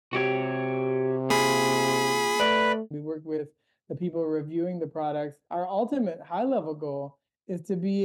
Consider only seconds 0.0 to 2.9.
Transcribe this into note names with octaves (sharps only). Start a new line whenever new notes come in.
C3 F#4 G4 C#5
A#3 C#4 F4 G#4 B5
A3 B4 D5